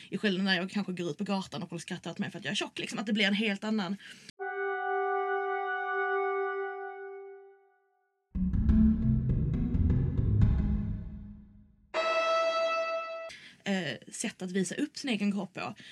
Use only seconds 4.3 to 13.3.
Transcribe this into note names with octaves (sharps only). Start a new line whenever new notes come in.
G4 F#5
F#3
D2
A3
C3
D#3
B3
E2
C3
G#2
E3
G#3
E5